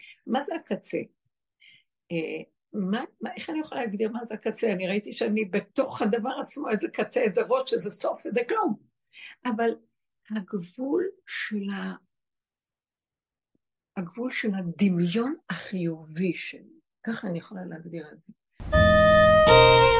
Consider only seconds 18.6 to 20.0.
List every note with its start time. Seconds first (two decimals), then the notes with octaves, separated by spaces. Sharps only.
18.74 E2 G#2 D#5 A6
19.47 E1 A#4 C5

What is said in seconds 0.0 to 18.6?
מה זה הקצה? אה, מה, מה, איך אני יכולה להגדיר מה זה הקצה? אני ראיתי שאני בתוך הדבר עצמו, איזה קצה, איזה ראש, איזה סוף, איזה כלום. אבל הגבול של, ה... הגבול של הדמיון החיובי שלי, ככה אני יכולה להגדיר את זה.